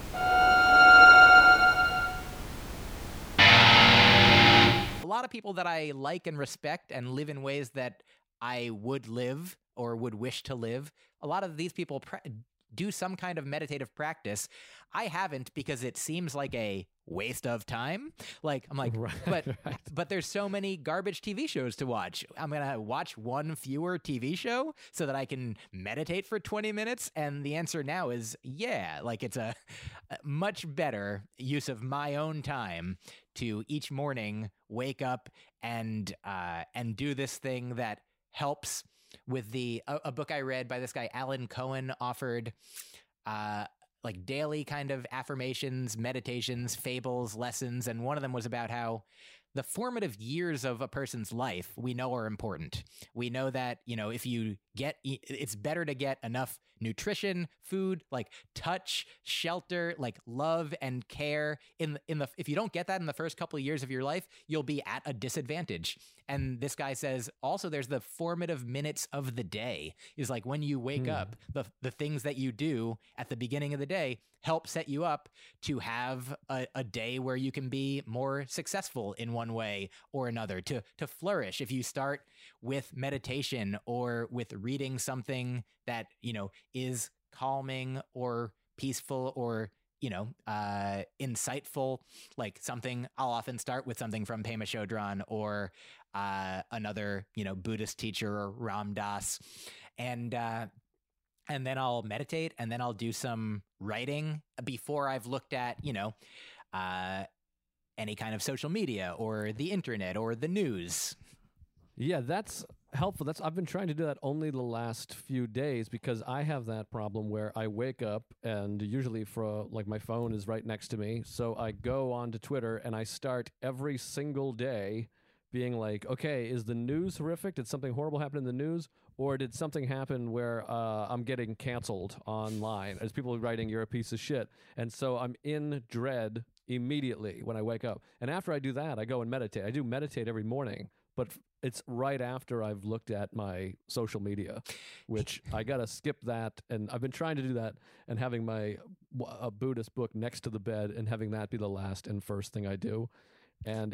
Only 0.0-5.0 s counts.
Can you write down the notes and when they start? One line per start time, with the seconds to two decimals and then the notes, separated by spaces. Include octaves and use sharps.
0.19 F#5 F6
3.40 G2 A#2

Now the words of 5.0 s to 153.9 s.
lot of people that I like and respect and live in ways that I would live or would wish to live. A lot of these people do some kind of meditative practice. I haven't because it seems like a waste of time. Like I'm like, right, but right. but there's so many garbage TV shows to watch. I'm gonna watch one fewer TV show so that I can meditate for 20 minutes. And the answer now is yeah. Like it's a, a much better use of my own time to each morning wake up and uh, and do this thing that helps with the a, a book I read by this guy Alan Cohen offered uh, like daily kind of affirmations, meditations, fables, lessons, and one of them was about how the formative years of a person's life we know are important. We know that, you know, if you get it's better to get enough nutrition, food, like touch, shelter, like love and care in in the if you don't get that in the first couple of years of your life, you'll be at a disadvantage. And this guy says also there's the formative minutes of the day. Is like when you wake mm. up, the the things that you do at the beginning of the day help set you up to have a, a day where you can be more successful in one way or another, to to flourish. If you start with meditation or with reading something that, you know, is calming or peaceful or you know, uh, insightful, like something I'll often start with something from Pema Chodron or uh, another, you know, Buddhist teacher or Ram Dass. And uh, and then I'll meditate and then I'll do some writing before I've looked at, you know, uh, any kind of social media or the internet or the news. Yeah, that's helpful. That's I've been trying to do that only the last few days because I have that problem where I wake up and usually for like my phone is right next to me, so I go onto Twitter and I start every single day being like, okay, is the news horrific? Did something horrible happen in the news? Or did something happen where uh, I'm getting canceled online as people writing, you're a piece of shit? And so I'm in dread immediately when I wake up. And after I do that, I go and meditate. I do meditate every morning, but it's right after I've looked at my social media, which I got to skip that. And I've been trying to do that and having my a Buddhist book next to the bed and having that be the last and first thing I do and